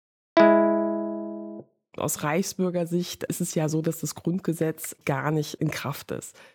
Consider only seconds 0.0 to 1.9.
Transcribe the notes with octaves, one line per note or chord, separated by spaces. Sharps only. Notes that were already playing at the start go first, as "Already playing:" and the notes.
G#3 E4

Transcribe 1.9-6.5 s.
Aus Reichsbürgersicht ist es ja so, dass das Grundgesetz gar nicht in Kraft ist.